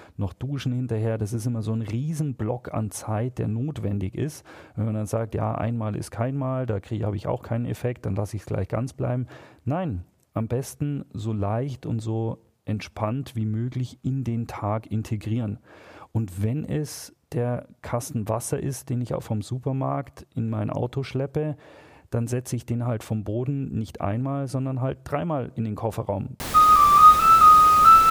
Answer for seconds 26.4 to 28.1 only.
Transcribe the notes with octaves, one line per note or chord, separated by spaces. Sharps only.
D#6
D6
D#6
E6
D#6
E6